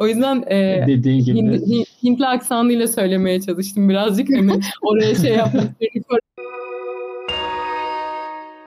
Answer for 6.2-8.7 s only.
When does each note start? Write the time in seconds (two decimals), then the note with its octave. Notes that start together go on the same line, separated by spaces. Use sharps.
6.38 F#4 B4 D#6
7.28 D#4 C#5 F7